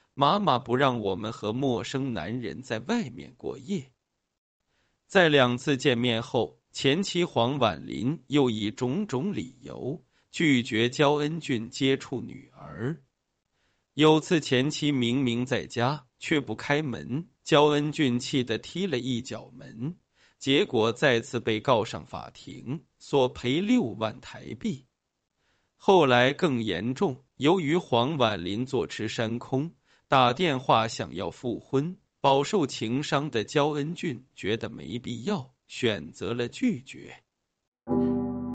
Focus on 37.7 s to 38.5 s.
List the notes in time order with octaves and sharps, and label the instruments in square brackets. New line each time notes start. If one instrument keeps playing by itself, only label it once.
[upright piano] E2 C3 E3 G3